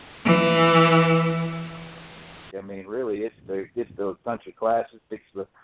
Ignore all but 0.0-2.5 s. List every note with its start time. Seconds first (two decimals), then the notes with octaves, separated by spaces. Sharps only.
0.25 E3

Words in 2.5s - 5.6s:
I mean, really, it's the it's the country classics, it's the